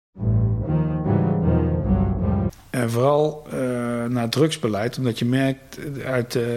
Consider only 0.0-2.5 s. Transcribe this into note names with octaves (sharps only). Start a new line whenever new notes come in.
A1 G2
D#2 D#3 F3
G#2 C#3 E3 F#3 G3
E2 B2 D#3 F3
G1 C2 G2 F#3
C#2 F#2 A2 F3 G3